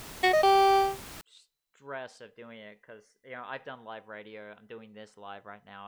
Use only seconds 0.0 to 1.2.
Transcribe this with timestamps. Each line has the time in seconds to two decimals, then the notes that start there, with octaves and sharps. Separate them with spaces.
0.23 F#4
0.33 D#5
0.43 G4